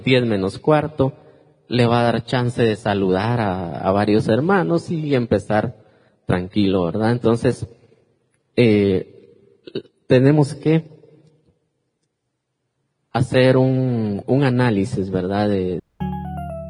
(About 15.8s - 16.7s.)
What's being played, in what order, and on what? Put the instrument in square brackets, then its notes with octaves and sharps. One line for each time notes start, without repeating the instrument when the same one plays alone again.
[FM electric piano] D#2 D3 F#3 G#5
G#5
F#5
F5
E5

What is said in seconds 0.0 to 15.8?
10 menos cuarto, le va a dar chance de saludar a, varios hermanos y empezar tranquilo, ¿verdad? Entonces, eh, tenemos que hacer un, análisis, ¿verdad? De,